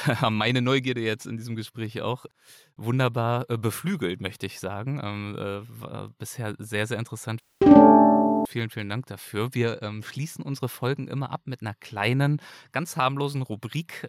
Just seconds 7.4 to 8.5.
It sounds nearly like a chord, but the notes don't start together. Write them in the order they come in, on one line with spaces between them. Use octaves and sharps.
G4 D4 C#4 A3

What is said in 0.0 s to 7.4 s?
haben meine Neugierde jetzt in diesem Gespräch auch wunderbar äh, beflügelt, möchte ich sagen. Ähm, äh, war bisher sehr, sehr interessant.